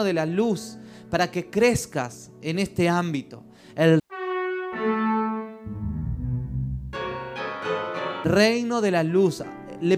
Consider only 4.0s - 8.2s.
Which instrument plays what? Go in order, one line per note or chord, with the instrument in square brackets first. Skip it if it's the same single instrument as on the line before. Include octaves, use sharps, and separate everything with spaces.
[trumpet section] F#4
[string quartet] A3 [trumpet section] A4
[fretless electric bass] G#2
D#2
A#1
B2
C2
[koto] C3 A#3 F#4 C#5
C#4 A4 B4 D#5 G5 G#5
F3 A4 B4 D#5 F#5
F#3 A#3 C#4 D5